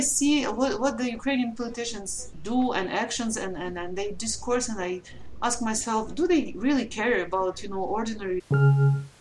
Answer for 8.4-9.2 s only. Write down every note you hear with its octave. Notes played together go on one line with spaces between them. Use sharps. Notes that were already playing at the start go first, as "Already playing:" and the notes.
C#3 G#4 F6